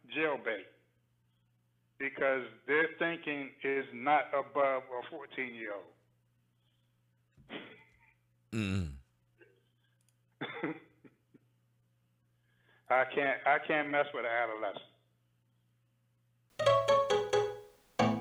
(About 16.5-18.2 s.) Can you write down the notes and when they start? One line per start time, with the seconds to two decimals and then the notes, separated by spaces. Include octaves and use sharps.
16.60 D#5
16.66 C#5 E5
16.88 A4 C#5
17.10 G#4 B4
17.33 G#4 B4
17.99 A2 E3 B3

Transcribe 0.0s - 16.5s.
jailbait because their thinking is not above a 14 year old. Mm. I can't I can't mess with an adolescent.